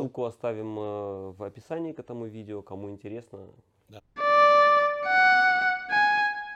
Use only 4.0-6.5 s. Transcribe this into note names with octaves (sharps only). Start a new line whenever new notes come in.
D5
F#5
G#5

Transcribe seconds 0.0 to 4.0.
ссылку оставим э, в описании к этому видео, кому интересно. Да.